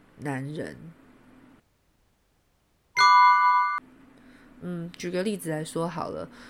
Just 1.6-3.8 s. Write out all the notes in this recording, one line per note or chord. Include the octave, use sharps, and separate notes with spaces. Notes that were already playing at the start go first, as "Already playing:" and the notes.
B5 D6 F#6 C7